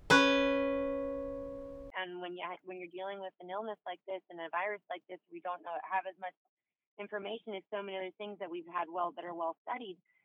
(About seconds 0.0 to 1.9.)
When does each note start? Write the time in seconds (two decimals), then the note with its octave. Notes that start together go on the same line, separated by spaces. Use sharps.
0.10 C#4 B4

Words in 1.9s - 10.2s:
And when you when you're dealing with an illness like this and a virus like this, we don't know have as much information as so many other things that we've had well that are well studied.